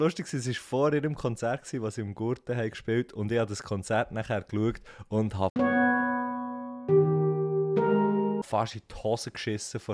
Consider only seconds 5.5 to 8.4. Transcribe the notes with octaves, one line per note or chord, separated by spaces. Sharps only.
B3 C#5
D#3 G4
G#3 A#4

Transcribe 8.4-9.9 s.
fast in die Hose geschissen vor